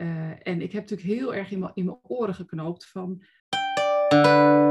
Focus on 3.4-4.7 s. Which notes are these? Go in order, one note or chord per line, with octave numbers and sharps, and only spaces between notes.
G5
D5
D3
B4